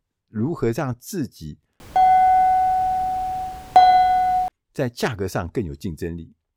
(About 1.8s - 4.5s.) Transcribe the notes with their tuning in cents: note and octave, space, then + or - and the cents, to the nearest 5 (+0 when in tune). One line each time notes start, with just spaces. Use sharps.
F#5 +15
F#5 -5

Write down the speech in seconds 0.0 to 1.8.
如何让自己